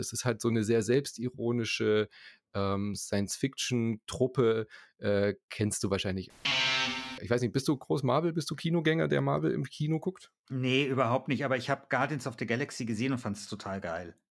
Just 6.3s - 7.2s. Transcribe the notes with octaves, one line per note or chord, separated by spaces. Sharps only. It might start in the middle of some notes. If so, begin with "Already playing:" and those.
C#3
C3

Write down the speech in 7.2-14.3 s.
Ich weiß nicht, bist du groß Marvel? Bist du Kinogänger, der Marvel im Kino guckt? Nee, überhaupt nicht. Aber ich habe Guardians of the Galaxy gesehen und fand es total geil.